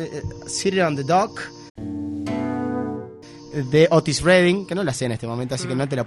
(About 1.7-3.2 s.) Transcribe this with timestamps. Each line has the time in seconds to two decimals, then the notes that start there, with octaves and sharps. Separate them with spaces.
1.78 F#2 A2 D4
2.26 B2 A3 B3